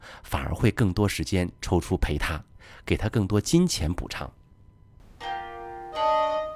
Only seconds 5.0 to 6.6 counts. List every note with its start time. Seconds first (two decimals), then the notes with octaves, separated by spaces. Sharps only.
5.21 A#3 F4 G4
5.95 D4 C#5 D#5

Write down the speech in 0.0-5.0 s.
反而会更多时间抽出陪他，给他更多金钱补偿。